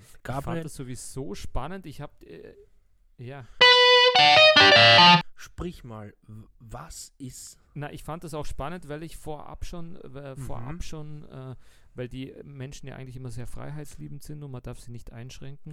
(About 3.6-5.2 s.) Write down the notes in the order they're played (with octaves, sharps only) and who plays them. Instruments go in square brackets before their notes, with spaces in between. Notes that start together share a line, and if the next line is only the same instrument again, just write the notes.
[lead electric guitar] B4
D5 F#5
D#5
D4 G4
D5 F5
F3